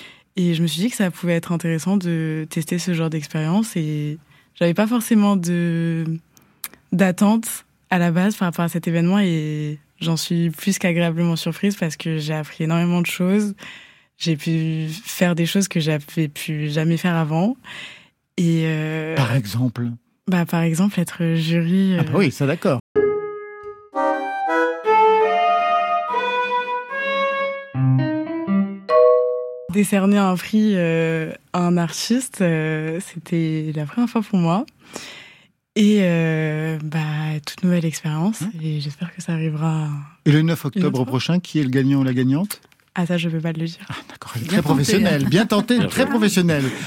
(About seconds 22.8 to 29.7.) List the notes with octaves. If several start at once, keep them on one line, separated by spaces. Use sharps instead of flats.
G#4
C#4 D#4 G4
G5
E4 B4 G#5
A4
D#5 F5
B4
C#5
C3
D#4
E4
G3
B4 D#5 C#6